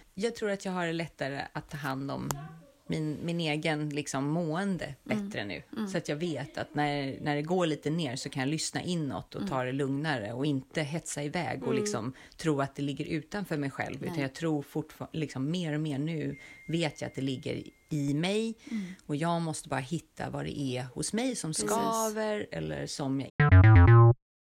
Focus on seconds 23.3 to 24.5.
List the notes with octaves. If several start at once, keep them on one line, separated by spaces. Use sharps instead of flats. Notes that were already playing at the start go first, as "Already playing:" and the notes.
D3
F#2
A2
F2
A#2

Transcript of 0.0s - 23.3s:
Jag tror att jag har det lättare att ta hand om min, min egen liksom, mående bättre nu. Så att jag vet att när, när det går lite ner så kan jag lyssna inåt och ta det lugnare och inte hetsa iväg och liksom tro att det ligger utanför mig själv. Utan jag tror fortfarande, liksom, mer och mer nu vet jag att det ligger i mig. Och jag måste bara hitta vad det är hos mig som skaver eller som jag